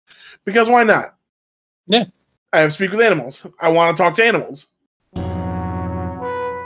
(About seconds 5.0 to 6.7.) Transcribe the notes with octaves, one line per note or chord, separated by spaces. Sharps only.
F2 G#2 B2 F#3
B4